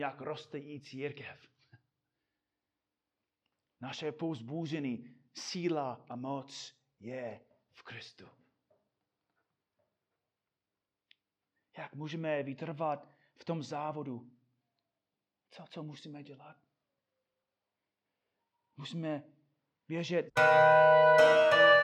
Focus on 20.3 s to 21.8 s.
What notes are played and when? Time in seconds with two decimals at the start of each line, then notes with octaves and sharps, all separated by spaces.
20.37 D#3 B4
21.18 A#3 D#4 E4
21.51 E3 D5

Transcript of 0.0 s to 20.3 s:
jak roste i církev. Naše pouzbuzení, síla a moc je v Kristu. Jak můžeme vytrvat v tom závodu? Co, co musíme dělat? Musíme běžet